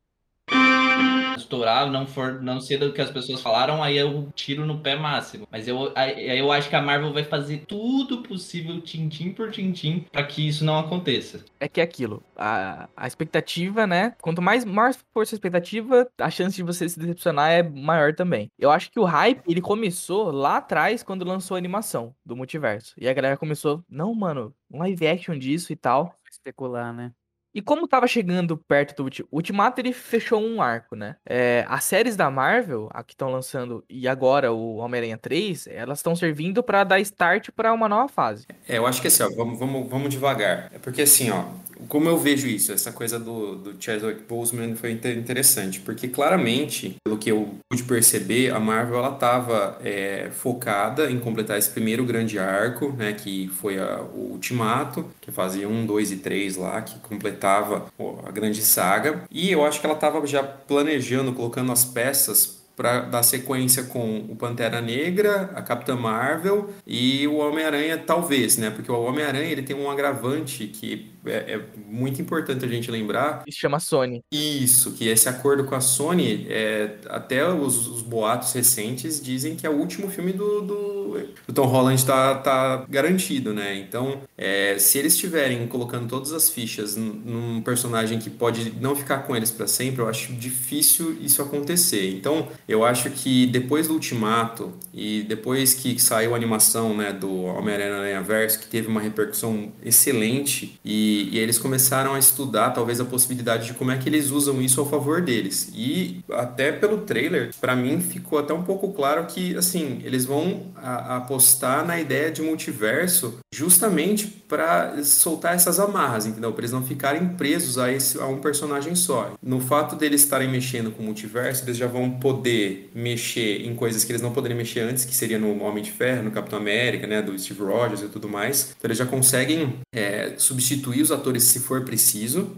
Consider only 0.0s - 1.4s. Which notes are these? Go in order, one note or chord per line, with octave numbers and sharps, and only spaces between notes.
C4 D6
C4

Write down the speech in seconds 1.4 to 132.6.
Estourar, não for não ser do que as pessoas falaram, aí eu tiro no pé máximo. Mas eu, aí eu acho que a Marvel vai fazer tudo possível, tintim por tintim, para que isso não aconteça. É que é aquilo, a, a expectativa, né? Quanto mais mais for sua expectativa, a chance de você se decepcionar é maior também. Eu acho que o hype, ele começou lá atrás, quando lançou a animação do multiverso. E a galera começou, não, mano, um live action disso e tal. Especular, né? E como tava chegando perto do Ultimato, Ultimato ele fechou um arco, né? É, as séries da Marvel, a que estão lançando, e agora o Homem-Aranha 3, elas estão servindo para dar start para uma nova fase. É, eu acho que assim, ó, vamos, vamos, vamos devagar. É porque assim, ó, como eu vejo isso, essa coisa do, do Chadwick Boseman foi interessante, porque claramente, pelo que eu pude perceber, a Marvel ela estava é, focada em completar esse primeiro grande arco, né, que foi a, o Ultimato, que fazia um, dois e três lá, que completava a grande saga, e eu acho que ela estava já planejando, colocando as peças para dar sequência com o Pantera Negra, a Capitã Marvel e o Homem-Aranha, talvez, né? Porque o Homem-Aranha ele tem um agravante que é, é, muito importante a gente lembrar. Se chama Sony. Isso, que esse acordo com a Sony, é, até os, os boatos recentes dizem que é o último filme do, do, do Tom Holland tá, tá garantido, né? Então, é, se eles estiverem colocando todas as fichas num personagem que pode não ficar com eles para sempre, eu acho difícil isso acontecer. Então, eu acho que depois do Ultimato e depois que saiu a animação né, do Homem-Aranha Verso, que teve uma repercussão excelente e e, eles começaram a estudar talvez a possibilidade de como é que eles usam isso ao favor deles. E até pelo trailer, para mim ficou até um pouco claro que assim, eles vão a, apostar na ideia de multiverso justamente para soltar essas amarras, entendeu? Para eles não ficarem presos a, esse, a um personagem só. No fato deles estarem mexendo com o multiverso, eles já vão poder mexer em coisas que eles não poderiam mexer antes, que seria no Homem de Ferro, no Capitão América, né, do Steve Rogers e tudo mais. Então eles já conseguem é, substituir os atores se for preciso.